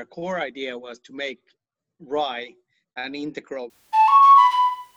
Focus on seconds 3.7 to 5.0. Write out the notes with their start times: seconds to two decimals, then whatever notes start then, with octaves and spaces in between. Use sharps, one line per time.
3.93 A5
4.07 C#6
4.21 C#6
4.36 B5
4.50 B5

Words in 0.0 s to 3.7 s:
core idea was to make rye an integral